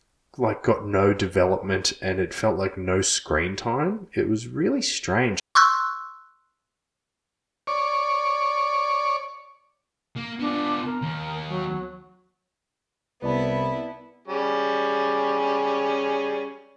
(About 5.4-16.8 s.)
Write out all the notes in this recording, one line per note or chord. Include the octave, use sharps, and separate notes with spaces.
C6 C#6 E6 F#6
C#5 D5
A#3
B3 D4 F4
A#4
D#2
F#3
C2 B3 E4 B4 D5 A5
G3 C#4 G#4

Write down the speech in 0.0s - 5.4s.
like got no development and it felt like no screen time. It was really strange.